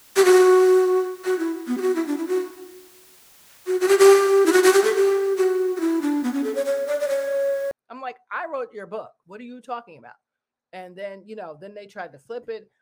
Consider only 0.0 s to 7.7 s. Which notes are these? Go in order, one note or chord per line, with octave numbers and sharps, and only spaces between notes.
G4
F#4
F#4
E4
B3
G4
F#4
E4
D4
E4
F#4
F#4
F#4
G4
G4
E4
F#4
F#4
G4
A4
G4
F#4
F#4
E4
D4
B3
C#4
A4
C#5
C#5
D5
D5
C#5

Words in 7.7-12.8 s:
I'm like, I wrote your book. What are you talking about? And then, you know, then they tried to flip it.